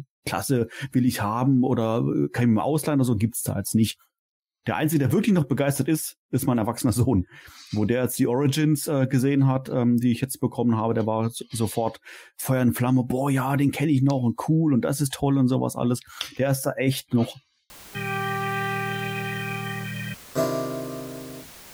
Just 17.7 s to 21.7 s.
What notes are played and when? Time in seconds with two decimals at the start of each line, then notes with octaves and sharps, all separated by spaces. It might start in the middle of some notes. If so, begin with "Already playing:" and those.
17.95 A#2 D#3 G3 G4
20.36 C3 D#3 D4 E4 F4